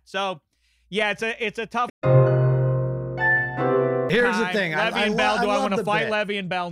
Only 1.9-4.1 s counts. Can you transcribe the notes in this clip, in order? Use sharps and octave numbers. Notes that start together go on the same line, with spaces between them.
A#1 C3 F4 D#5
F#6
F#5 A5 A6
B3 C4 E4 F#4 G4 B4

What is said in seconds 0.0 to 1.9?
So. Yeah, it's a it's a tough.